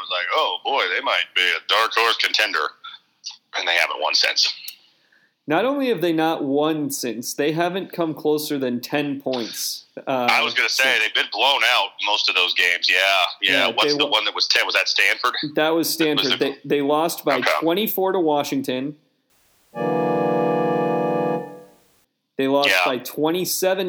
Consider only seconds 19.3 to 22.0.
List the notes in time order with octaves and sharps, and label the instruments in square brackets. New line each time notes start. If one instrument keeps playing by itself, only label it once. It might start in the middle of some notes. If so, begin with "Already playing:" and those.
[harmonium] D3 E3 F#3 A#3 D5 G#5